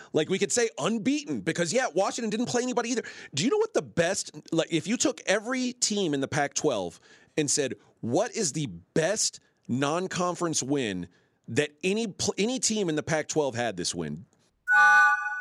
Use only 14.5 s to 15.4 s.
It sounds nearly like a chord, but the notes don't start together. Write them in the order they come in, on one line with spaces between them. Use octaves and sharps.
F#6 G#5 D6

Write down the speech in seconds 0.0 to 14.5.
Like we could say unbeaten because, yeah, Washington didn't play anybody either. Do you know what the best, like, if you took every team in the Pac 12 and said, what is the best non-conference win that any any team in the Pac-12 had this win?